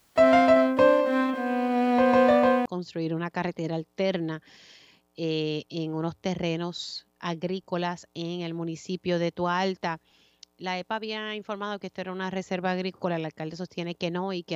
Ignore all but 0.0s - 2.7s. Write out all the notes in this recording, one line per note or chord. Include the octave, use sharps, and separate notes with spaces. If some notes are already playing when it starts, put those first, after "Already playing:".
C4 E5
F5
E5
D4 C5
C4
B3
C5
C5
D5
C5